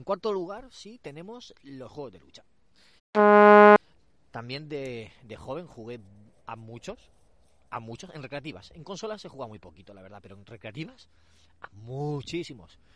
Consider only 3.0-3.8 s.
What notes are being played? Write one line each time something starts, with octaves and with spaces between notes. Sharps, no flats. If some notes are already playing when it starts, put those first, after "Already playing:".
G#3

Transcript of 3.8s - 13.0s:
También de, de, joven jugué a muchos, a muchos, en recreativas. En consolas se juega muy poquito, la verdad, pero en recreativas, a muchísimos.